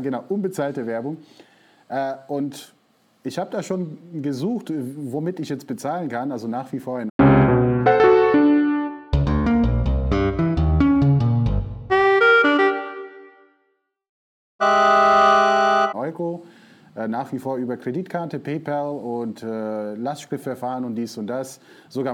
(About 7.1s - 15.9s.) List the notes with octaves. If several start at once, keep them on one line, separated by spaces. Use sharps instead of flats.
C#2 C3 C#4
B2
A4 C5 F#5
F#4 A4
D4
C#2
D2
A#3
A#1
C2
G2
E3
D#2
C#4
C#3
A#2
G1
G4
A#4
D4
G4
G#3 G4 D#5 E5 D6 F#6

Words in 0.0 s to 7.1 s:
genau, unbezahlte Werbung. Und ich habe da schon gesucht, womit ich jetzt bezahlen kann, also nach wie vor in